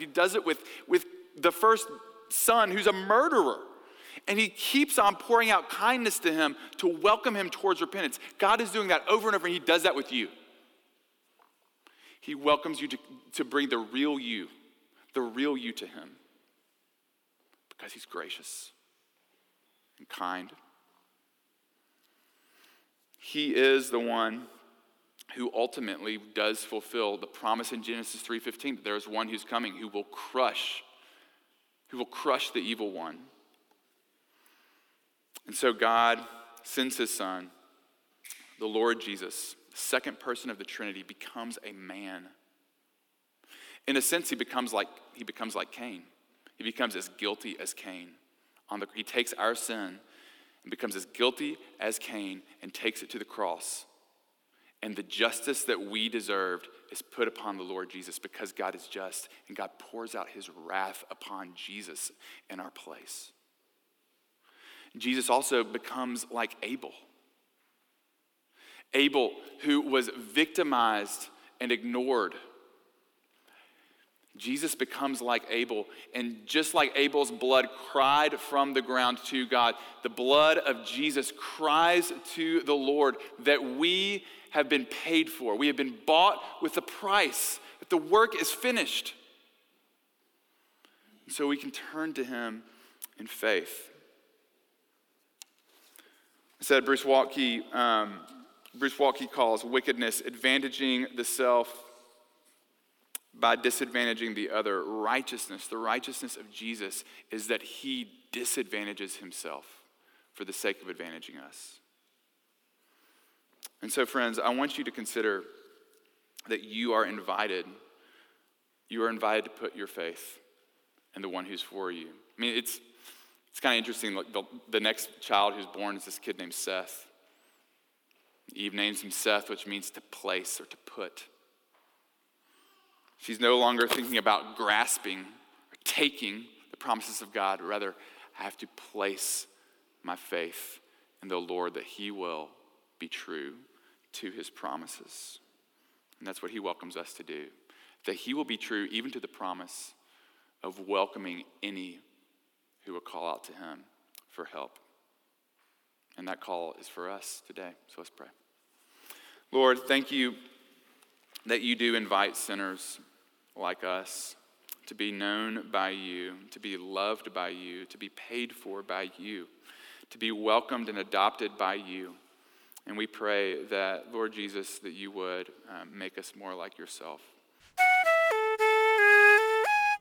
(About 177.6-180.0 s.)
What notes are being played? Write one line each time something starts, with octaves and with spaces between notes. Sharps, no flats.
F#5
E5
A4
A4
G#4
A4
G#5